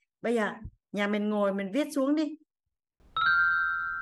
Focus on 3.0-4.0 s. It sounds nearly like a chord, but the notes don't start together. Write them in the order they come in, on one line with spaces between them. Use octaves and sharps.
E6 F6 G6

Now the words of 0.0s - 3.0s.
Bây giờ nhà mình ngồi mình viết xuống đi